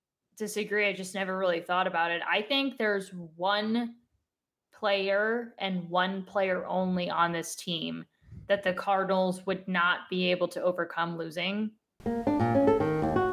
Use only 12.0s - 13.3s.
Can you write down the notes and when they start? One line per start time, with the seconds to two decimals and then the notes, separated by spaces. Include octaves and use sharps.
12.06 A#3
12.27 D4
12.40 A#2
12.55 C#4
12.67 A4
12.80 D#3
13.02 D#2
13.16 F#4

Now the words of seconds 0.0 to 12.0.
disagree. I just never really thought about it. I think there's one player and one player only on this team that the Cardinals would not be able to overcome losing.